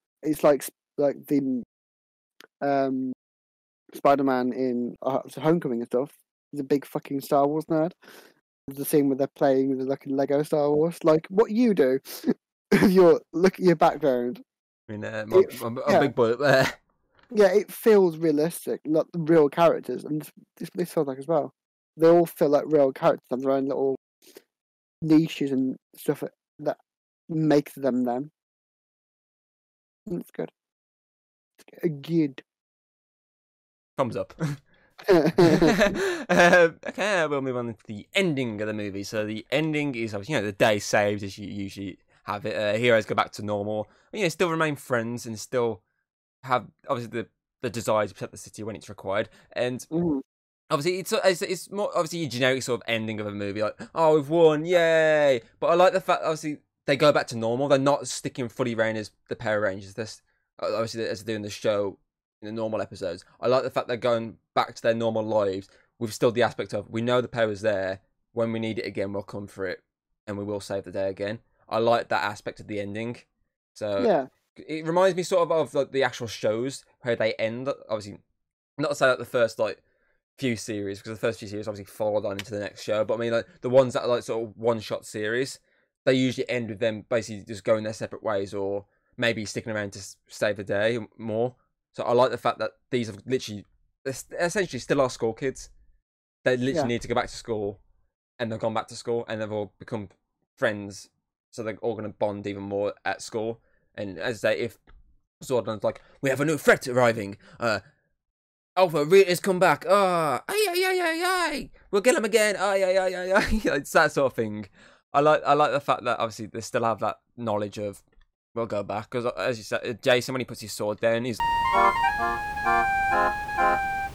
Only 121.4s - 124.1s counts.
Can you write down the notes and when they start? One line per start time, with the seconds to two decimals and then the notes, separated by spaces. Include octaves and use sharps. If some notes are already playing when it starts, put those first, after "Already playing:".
Already playing: A#5
121.65 C6
121.72 G3 A#3 F4 C#6
121.84 C6
121.95 A#5
122.03 G5
122.07 G#5
122.19 A#3 F4
122.56 G#5
122.65 A#3 F4 G5
123.11 G#3 C4 F4 G#5
123.48 G#5
123.57 G#3 C4 F4 G5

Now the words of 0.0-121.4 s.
It's like like the um, Spider-Man in uh, Homecoming and stuff. He's a big fucking Star Wars nerd. The scene where they're playing with like Lego Star Wars. Like what you do, if you're look at your background. I mean, uh, my, It- my, yeah. big boy up there. Yeah, it feels realistic, like the real characters, and this this feels like as well. They all feel like real characters have their own little niches and stuff that, that makes them them. It's good. It's good. Thumbs up. um, okay, we'll move on to the ending of the movie. So the ending is obviously, you know, the day saved as you usually have it. Uh, heroes go back to normal. You know, still remain friends and still have obviously the the desire to protect the city when it's required. And Mhm. obviously, it's it's, it's more obviously a generic sort of ending of a movie, like oh we've won, yay! But I like the fact obviously they go back to normal. They're not sticking fully reign as the Power Rangers. This obviously as they're doing the show in the normal episodes. I like the fact they're going back to their normal lives with still the aspect of we know the power's there. When we need it again, we'll come for it, and we will save the day again. I like that aspect of the ending. So yeah, it reminds me sort of of like the actual shows how they end. Obviously, not to say that the first like few series because the first few series obviously followed on into the next show. But I mean, like the ones that are like sort of one shot series, they usually end with them basically just going their separate ways or maybe sticking around to save the day more. So I like the fact that these have literally they're essentially still are school kids. They literally Yeah. need to go back to school, and they've gone back to school, and they've all become friends. So they're all going to bond even more at school. And as I say, if Zordon's like, we have a new threat arriving. Uh, Alpha Rita's come back. Ah, ay ay ay ay ay. We'll get him again. Ay ay ay ay ay. it's that sort of thing. I like I like the fact that obviously they still have that knowledge of we'll go back because as you said, Jason when he puts his sword down, he's